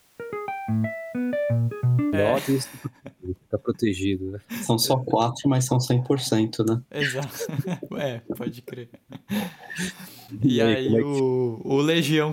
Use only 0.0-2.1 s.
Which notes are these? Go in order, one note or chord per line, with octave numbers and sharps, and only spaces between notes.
A#4
G#4
G5
A2
E5
B3
D5
A#2
G#4
B2
D4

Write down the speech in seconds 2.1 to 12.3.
é. notas e tá protegido, né? São só quatro, mas são 100%, né? Exato. É, pode crer. E, e aí, é o, o Legião